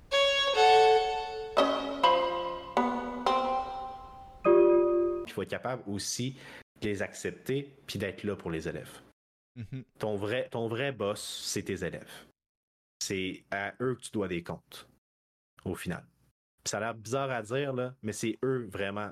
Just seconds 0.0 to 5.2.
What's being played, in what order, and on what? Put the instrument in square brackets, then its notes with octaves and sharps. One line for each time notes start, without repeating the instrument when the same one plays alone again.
[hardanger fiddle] C#5
A4 F#5
[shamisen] C#4 D#5 E5
F3 C5 B5
B3
C4
[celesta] F4 G4 D5 D#6 D#7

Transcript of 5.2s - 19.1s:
Puis il faut être capable aussi de les accepter. Puis d'être là pour les élèves. Mm-hmm. ton, vrai, ton vrai boss, c'est tes élèves. c'est à eux que tu dois des comptes, au final. ça a l'air bizarre à dire, là, mais c'est eux vraiment.